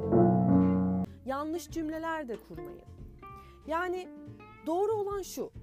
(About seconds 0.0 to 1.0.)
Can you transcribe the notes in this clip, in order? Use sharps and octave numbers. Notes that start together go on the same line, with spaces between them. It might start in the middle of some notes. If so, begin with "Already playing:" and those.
Already playing: F#1 A3
B1
F#2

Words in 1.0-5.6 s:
Yanlış cümleler de kurmayın. Yani doğru olan şu.